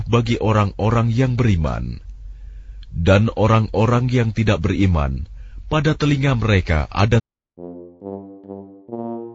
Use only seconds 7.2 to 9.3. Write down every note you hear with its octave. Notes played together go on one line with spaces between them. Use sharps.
F2
G2
G2
A#2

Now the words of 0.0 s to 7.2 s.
bagi orang-orang yang beriman Dan orang-orang yang tidak beriman, pada telinga mereka ada